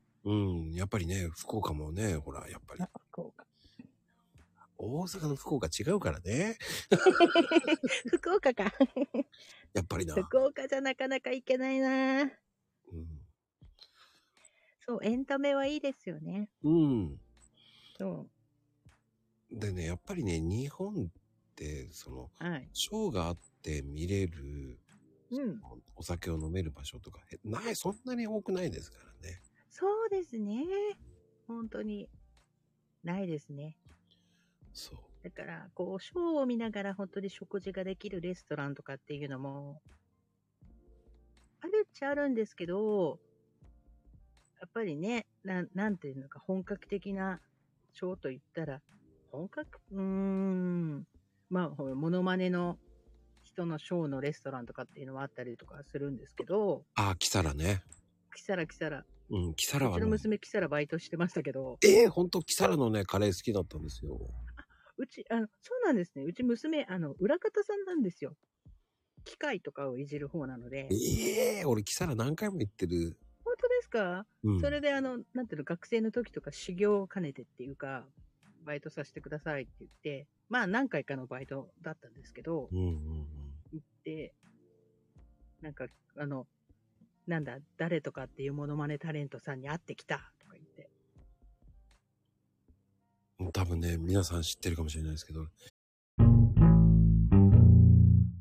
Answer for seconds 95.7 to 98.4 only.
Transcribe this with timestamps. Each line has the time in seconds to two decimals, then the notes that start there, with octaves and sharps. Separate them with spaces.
96.20 F#1 A#2
96.57 A1 E3
97.32 G2
97.52 F2 A#2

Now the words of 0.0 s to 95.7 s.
うん、やっぱりね、福岡もね、ほら、やっぱりあ、福岡。大阪の福岡違うからね。福岡か。やっぱりな。福岡じゃなかなか行けないなうん。そう、エンタメはいいですよね。うん。そでね、やっぱりね、日本って、その、う。はい。ショーがあって見れる、うん。お酒を飲める場所とか、えない、そんなに多くないですからね。そうですね。本当に。ないですね。そだから、こう、ショーを見ながら本当に食事ができるレストランとかっていうのも、あるっちゃあるんですけど、やっぱりね、なん、なんていうのか、本格的なショーと言ったら、本格、うーん、まあ、モノマネの人のショーのレストランとかっていうのはあったりとかするんですけど、う。あ、キサラね。キサラキサラ。うん、キサラうちのはね。娘キサラバイトしてましたけど、ええほんと、キサラのね、カレー好きだったんですよ。うち、あの、そうなんですね。うち娘、あの、裏方さんなんですよ。機械とかをいじる方なので。ええ俺、キサラ何回も行ってる。本当ですか、うん。それであの、なんていうの、学生の時とか修行を兼ねてっていうか、バイトさせてくださいって言って、まあ何回かのバイトだったんですけど、うんうんうん。行って、なんか、あの、なんだ、誰とかっていうモノマネタレントさんに会ってきたとか言って。多分ね、皆さん知ってるかもしれないですけど、